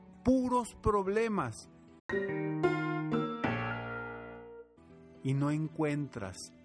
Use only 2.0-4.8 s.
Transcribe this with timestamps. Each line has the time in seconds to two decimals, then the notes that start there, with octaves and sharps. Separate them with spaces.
2.09 G3 A#6
2.29 D#3
2.63 F4
3.12 A#3 E6
3.44 A#1 G4 A4 C#5
3.71 A#4 F6